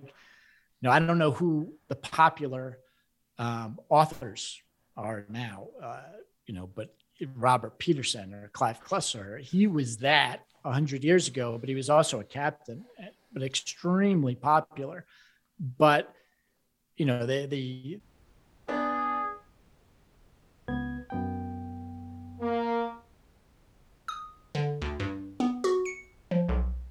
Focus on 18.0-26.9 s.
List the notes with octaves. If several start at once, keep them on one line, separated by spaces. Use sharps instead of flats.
B3 D4 G#4
C#2 B3 G#6
F#2 B3 G5
A#3
D#6
D3
D2
G2
B3
F#4
C#7
F3
B1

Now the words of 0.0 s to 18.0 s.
you know, I don't know who the popular um, authors are now, uh, you know, but Robert Peterson or Clive Cussler, he was that 100 years ago, but he was also a captain but extremely popular. But you know, the the